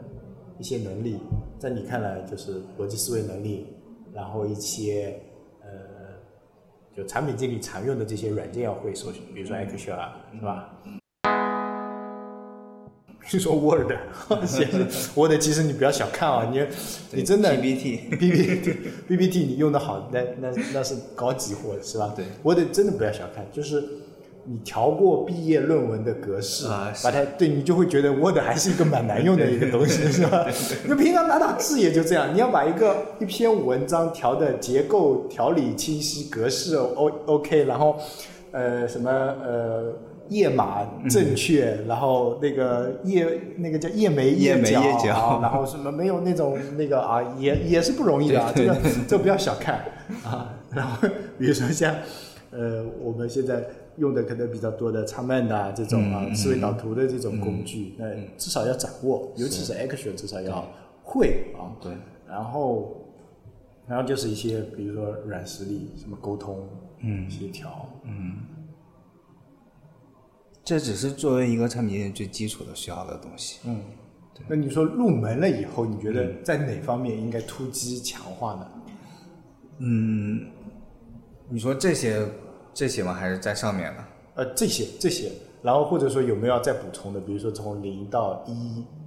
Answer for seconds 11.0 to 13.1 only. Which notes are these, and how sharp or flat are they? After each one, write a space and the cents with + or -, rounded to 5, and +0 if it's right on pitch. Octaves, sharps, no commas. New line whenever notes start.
G#3 +0 B3 +10 E4 +0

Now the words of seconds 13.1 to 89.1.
比如说 Word，写 Word 其实你不要小看啊，你 你真的 PPT PPT PPT 你用的好，那那那是高级货，是吧？对，Word 真的不要小看，就是 你调过毕业论文的格式，啊把它对你就会觉得 Word 还是一个蛮难用的一个东西，是吧？就平常打打字也就这样，你要把一个一篇文章调的结构条理清晰，格式 O OK，然后 呃什么呃。页码正确，然后那个页那个叫页眉页眉角，页角啊然后什么没有那种那个啊，也也是不容易的啊，这个这不要小看啊。然后比如说像呃我们现在用的可能比较多的长曼的这种啊，思维导图的这种工具，那 至少要掌握，尤其是 Action 至少要 会啊。对，然后然后就是一些比如说软实力，什么沟通、嗯。协调，嗯。这只是作为一个产品经理最基础的需要的东西。嗯，那你说入门了以后，你觉得在哪方面应该突击强化呢？嗯，你说这些这些吗？还是在上面呢？呃，这些这些，然后或者说有没有要再补充的？比如说从零到一、